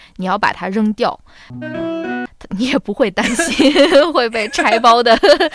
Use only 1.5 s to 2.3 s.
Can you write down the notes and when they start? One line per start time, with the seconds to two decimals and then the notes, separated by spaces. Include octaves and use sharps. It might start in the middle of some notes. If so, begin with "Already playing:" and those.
Already playing: B2
1.62 D#4
1.74 F#3 E4
2.04 B3 F#4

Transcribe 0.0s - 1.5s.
你要把它扔掉。